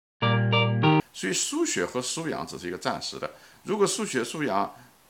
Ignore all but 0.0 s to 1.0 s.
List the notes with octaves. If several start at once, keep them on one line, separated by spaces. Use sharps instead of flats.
A#2 G3 A#3 A#4 D5
A#4 D5
D#3 G4 A#4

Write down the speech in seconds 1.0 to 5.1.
所以输血和输氧只是一个暂时的。如果输血输氧，